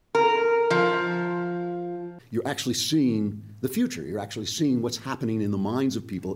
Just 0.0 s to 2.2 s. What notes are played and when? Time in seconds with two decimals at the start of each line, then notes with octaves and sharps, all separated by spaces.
0.15 A#4
0.70 F3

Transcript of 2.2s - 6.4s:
you're actually seeing the future. You're actually seeing what's happening in the minds of people.